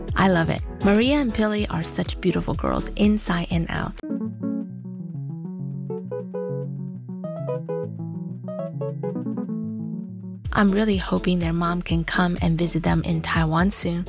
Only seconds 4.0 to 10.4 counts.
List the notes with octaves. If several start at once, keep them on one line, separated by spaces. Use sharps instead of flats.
D#4
F#3 A3 C#4
A3
A2
F#3 A3 C#4
F#3
B2
F#3
E3
C#3
E3
F#3
C#3
F#3
F#3 F#4 A4
B2
G#4 B4
F#3
F#3 G#4 B4
C#3
F#3
F#3
B2
F#3
E3 D#5
C#3 E5
B4 D#5
E3
E3 G#4 B4
A2
E3
F#3
B2
F#3 D#5
E3 C#5 E5
C#3
A4 C#5
E3
F#3 G#4 B4
B3 D#4
B2
A3 C#4
F#3 G#3 B3
E3 A3
A2
E3
F#3
A2
F#3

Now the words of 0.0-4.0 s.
I love it. Maria and Pili are such beautiful girls inside and out.